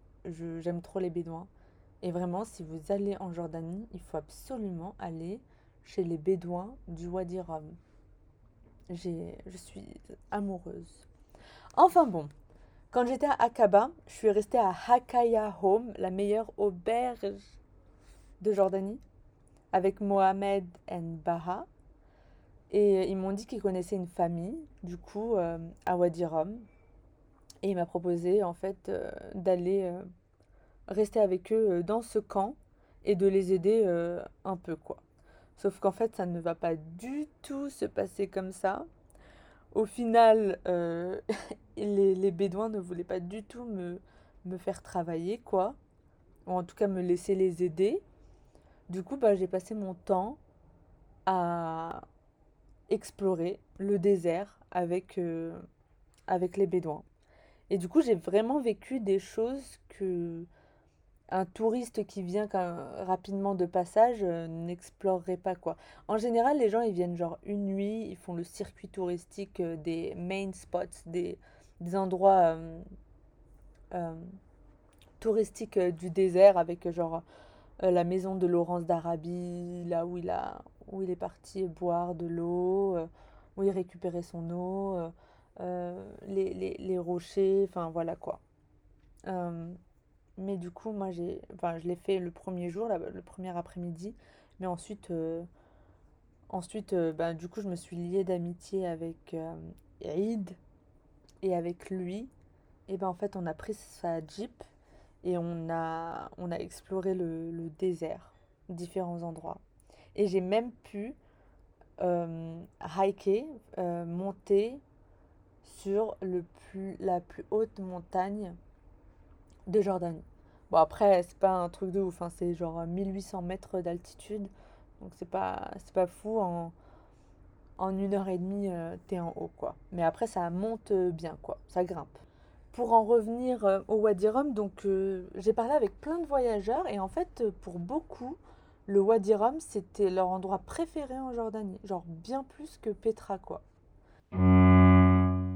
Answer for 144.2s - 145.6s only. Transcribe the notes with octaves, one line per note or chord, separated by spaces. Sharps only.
F#2